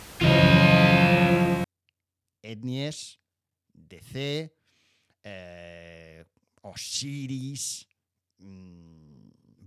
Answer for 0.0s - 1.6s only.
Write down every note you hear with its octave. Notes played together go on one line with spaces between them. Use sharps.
F#2 C#3 E3 F3 F4 D#5